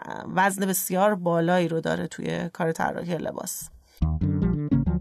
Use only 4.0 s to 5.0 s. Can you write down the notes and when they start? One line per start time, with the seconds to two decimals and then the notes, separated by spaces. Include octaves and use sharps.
4.02 D#2
4.21 F#2 D3
4.42 A#1 F3 G3
4.53 D3
4.71 A1 C#3 A#3 C#4
4.86 D2 F3 F#3